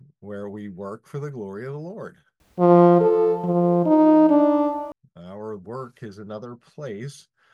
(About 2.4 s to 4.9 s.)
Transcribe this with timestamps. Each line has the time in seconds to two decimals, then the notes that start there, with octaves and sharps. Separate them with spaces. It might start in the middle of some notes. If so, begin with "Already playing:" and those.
2.59 F3
3.00 A4
3.44 F3
3.86 D#4
4.30 D4